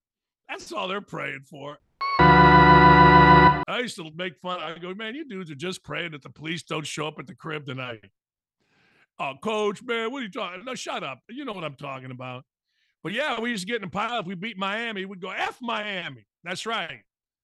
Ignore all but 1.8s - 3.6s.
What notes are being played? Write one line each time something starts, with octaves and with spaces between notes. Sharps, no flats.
C#6
D2 F3 F#4 B4 B5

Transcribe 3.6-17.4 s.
I used to make fun. I go, man, you dudes are just praying that the police don't show up at the crib tonight. Oh, coach, man, what are you talking? No, shut up. You know what I'm talking about. But yeah, we used to get in a pile. If we beat Miami, we'd go F Miami. That's right.